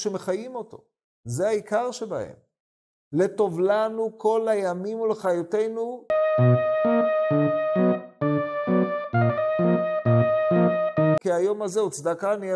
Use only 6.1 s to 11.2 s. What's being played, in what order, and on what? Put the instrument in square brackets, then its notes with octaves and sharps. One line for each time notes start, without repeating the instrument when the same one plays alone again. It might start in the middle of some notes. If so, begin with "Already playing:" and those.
Already playing: [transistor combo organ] D#5
B2
A#3
D3
F#3 B3
D3 D5
F#3 B3
A#2 F5
D#5
D5
D#5
F3
A#3
A#2 D#5
F3 A#3
D#3 D#5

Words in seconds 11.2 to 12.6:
כי היום הזה הוא צדקה נהיה